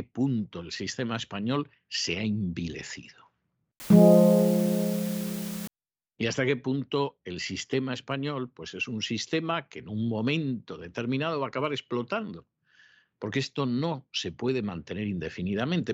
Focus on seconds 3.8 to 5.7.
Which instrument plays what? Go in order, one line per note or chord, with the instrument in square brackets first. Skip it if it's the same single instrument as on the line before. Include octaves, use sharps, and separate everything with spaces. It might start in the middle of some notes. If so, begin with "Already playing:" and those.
[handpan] F3 G#3